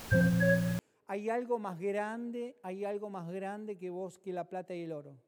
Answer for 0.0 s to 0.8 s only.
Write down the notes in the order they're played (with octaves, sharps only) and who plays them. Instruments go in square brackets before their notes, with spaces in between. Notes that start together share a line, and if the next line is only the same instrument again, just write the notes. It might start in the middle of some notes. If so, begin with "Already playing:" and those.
[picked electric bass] A#2 F3 C4 [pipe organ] C5
[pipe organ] C#5